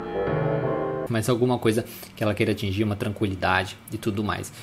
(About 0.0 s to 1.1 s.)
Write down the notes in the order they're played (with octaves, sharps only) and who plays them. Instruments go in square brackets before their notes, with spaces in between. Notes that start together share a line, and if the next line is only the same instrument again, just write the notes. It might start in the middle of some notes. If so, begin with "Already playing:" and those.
Already playing: [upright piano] A#1 A#2 A3
[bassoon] G2
[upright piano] F1 D#2 D3 [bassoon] A2
[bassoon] A2
[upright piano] D#2 D#3 A3 C4 [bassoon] C3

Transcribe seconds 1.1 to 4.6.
mas alguma coisa que ela queira atingir, uma tranquilidade e tudo mais.